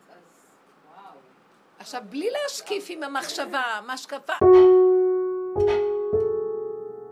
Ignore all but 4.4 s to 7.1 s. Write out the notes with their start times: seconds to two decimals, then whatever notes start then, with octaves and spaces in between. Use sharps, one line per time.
4.41 F#4
5.56 G#4
6.13 A4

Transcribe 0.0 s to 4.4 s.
אז וואו. עכשיו, בלי להשקיף עם המחשבה, מחשבה,